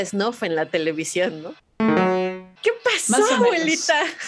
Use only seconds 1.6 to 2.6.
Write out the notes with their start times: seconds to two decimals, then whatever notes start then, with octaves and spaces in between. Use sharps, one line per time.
1.80 A3
1.88 D#3
1.97 F#3